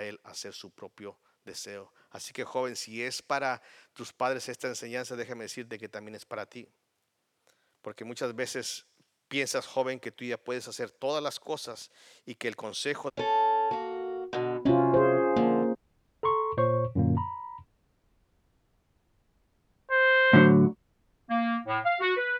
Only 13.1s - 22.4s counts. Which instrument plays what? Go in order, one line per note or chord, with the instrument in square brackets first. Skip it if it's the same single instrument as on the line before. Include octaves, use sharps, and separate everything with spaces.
[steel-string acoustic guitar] C#4 A4
A#3 F#4
B2 D3
[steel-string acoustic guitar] C3 F#3 [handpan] C#4 F4
[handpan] G#4 C5
[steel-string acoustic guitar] D3 F3 [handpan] A#3
[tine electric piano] A4 A#5 C6 C#6
A#2 C5 C#5 C#6
F#2 A#2 D3 A#3
A#5 B5
[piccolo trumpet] C5
[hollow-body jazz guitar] A2 D3 F#3
[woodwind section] A#3
A2
F5
F#4
B4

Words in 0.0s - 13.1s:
él hacer su propio deseo. Así que joven, si es para tus padres esta enseñanza, déjame decirte que también es para ti. Porque muchas veces piensas, joven, que tú ya puedes hacer todas las cosas y que el consejo